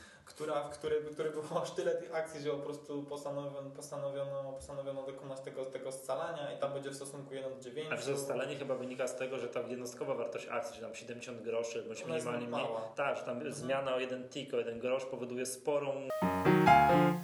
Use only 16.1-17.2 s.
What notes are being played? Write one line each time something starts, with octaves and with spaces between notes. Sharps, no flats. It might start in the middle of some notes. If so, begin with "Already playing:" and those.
Already playing: D#5
F#2
D#3 F#3
D2 F5 G#5
D3 F3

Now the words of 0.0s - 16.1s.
która, w której, w której było aż tyle tych akcji, że po prostu postanowiono, postanowiono, postanowiono dokonać tego, tego scalania i tam będzie w stosunku 1 do 9. A to scalenie chyba wynika z tego, że ta jednostkowa wartość akcji, że tam 70 groszy, bądź minimalnie mniej. Tak, że tam mhm. zmiana o jeden tik, o jeden grosz powoduje sporą